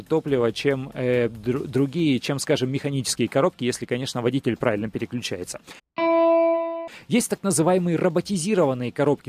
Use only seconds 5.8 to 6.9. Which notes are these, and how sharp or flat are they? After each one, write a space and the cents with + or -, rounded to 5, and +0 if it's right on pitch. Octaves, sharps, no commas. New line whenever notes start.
E4 +15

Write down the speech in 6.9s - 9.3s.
Есть так называемые роботизированные коробки.